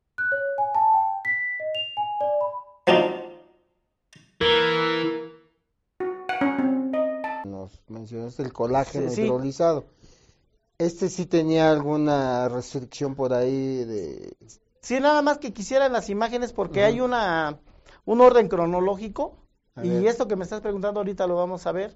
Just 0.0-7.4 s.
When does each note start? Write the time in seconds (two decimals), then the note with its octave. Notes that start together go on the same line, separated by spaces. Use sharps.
0.18 F#6
0.32 C#5
0.58 G#5
0.75 A5
0.94 G5
1.25 B6
1.60 D#5
1.75 F7
1.97 G#5
2.21 D5
2.41 B5
2.87 F3 F#3 C4 D4 D#4 F4
4.41 E3 A#4
6.00 F#4
6.29 F#5
6.41 C#4
6.59 C4
6.93 D#5
7.24 A5